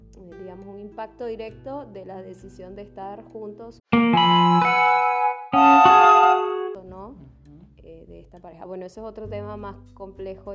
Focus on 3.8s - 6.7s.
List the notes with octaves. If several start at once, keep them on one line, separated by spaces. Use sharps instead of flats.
A#3
F3 G#5 B5 E6
B4 F#5
C#4 F5 F#5 A5 D#6
F#4 G#4